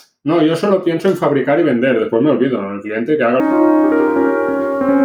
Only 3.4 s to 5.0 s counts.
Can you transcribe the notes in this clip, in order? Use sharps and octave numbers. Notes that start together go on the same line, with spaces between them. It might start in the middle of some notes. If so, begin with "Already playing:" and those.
Already playing: C#4 D#4
F4
G4
A#4
G4
F4
C#4
C#4
C4
C#4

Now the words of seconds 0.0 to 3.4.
no, yo solo pienso en fabricar y vender, después me olvido, el cliente que haga